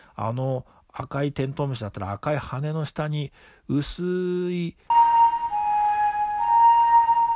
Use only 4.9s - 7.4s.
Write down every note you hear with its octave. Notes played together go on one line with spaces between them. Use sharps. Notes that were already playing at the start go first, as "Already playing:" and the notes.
Already playing: A#5
G#5
A#5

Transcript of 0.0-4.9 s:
あの赤いテントウムシだったら赤い羽の下に薄い